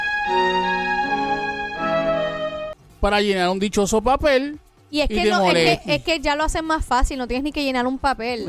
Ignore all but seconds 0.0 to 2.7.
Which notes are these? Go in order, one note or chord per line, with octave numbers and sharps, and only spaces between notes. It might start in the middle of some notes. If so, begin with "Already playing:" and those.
Already playing: G#5
F#3 B3 A#5
G#5
D#3 G#3 C#4
E3 G#3 C#4 E5
D#5